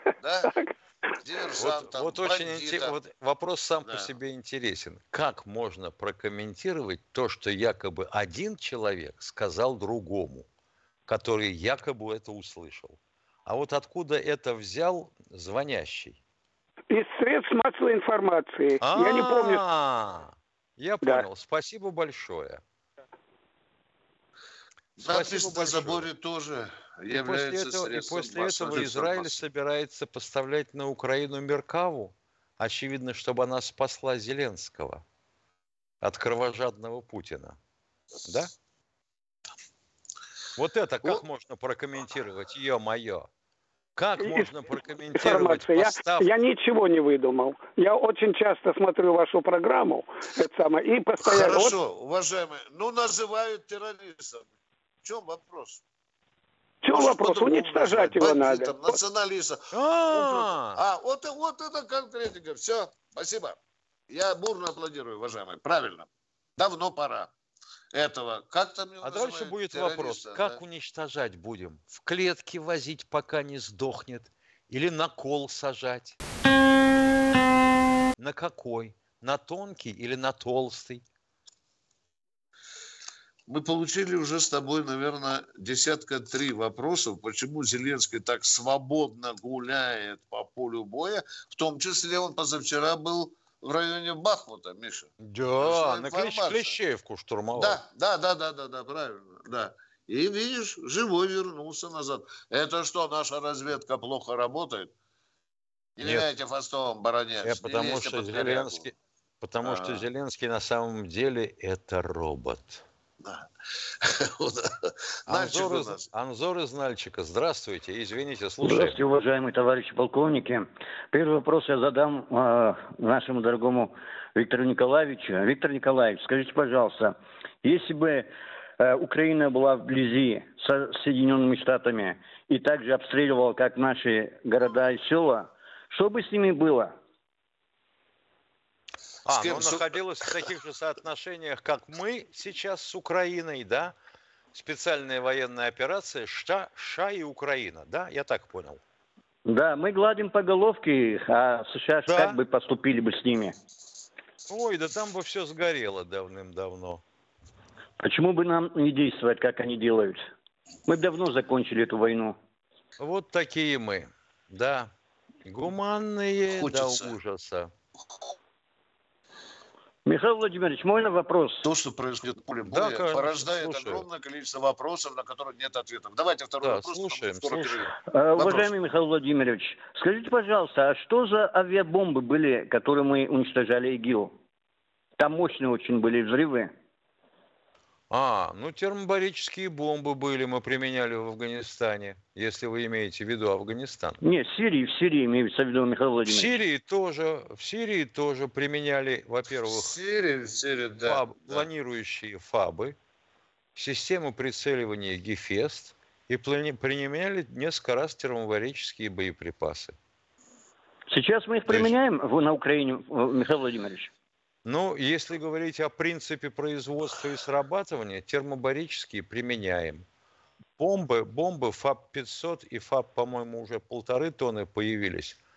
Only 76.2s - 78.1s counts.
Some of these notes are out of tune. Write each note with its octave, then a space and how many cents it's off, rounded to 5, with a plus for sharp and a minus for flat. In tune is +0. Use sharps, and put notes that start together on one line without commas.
C4 +45
C4 -25